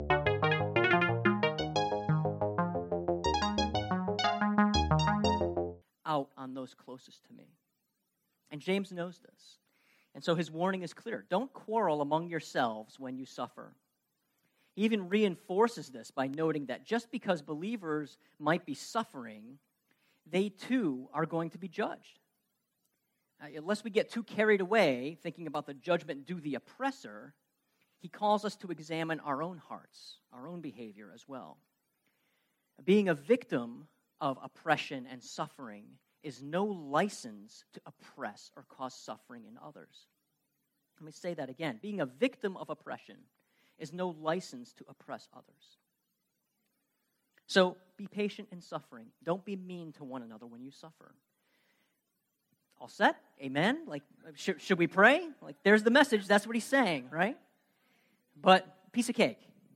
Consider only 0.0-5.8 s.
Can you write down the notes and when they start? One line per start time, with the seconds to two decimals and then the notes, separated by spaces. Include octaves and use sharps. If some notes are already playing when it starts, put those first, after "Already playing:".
Already playing: D2
0.10 D3 F#4
0.26 G#2 G#4
0.42 D#3 A#4
0.51 G#4
0.60 G#2
0.76 A#2 F4
0.84 F#4
0.91 F3 F4
1.01 F4
1.09 A#2
1.25 G#3 F4
1.43 D#3 A#4
1.58 D#2 F#5
1.76 G#2 G#5
1.92 G#2
2.09 D#3
2.25 G#2
2.41 G#2
2.58 F3
2.75 F2
2.92 F2
3.08 F2
3.24 D#2 A#5
3.34 G#5
3.42 G#3 A#5
3.58 D#2 G#5
3.74 G#2 F#5
3.91 F#3
4.08 G#2
4.19 F#5
4.24 G#3 F5
4.41 G#3
4.58 G#3
4.74 D#2 G#5
4.91 D#3
4.99 A#5
5.07 G#3
5.24 F2 A#5
5.41 F2
5.57 F2